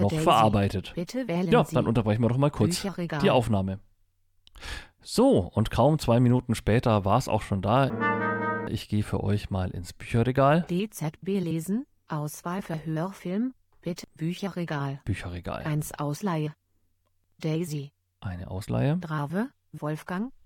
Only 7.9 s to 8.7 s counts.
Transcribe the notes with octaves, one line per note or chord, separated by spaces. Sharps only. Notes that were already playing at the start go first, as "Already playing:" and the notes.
Already playing: A2 G3 A#3
D4
D#4
D#4